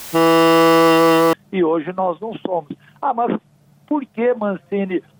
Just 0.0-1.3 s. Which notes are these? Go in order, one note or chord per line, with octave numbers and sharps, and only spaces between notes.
E3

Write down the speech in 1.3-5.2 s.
e hoje nós não somos. Ah, mas por que, Mancini,